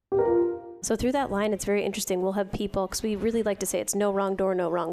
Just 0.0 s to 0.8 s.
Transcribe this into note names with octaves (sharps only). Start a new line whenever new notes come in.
G4
A#4
F4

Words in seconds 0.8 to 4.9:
So through that line, it's very interesting. We'll have people, because we really like to say it's no wrong door, no wrong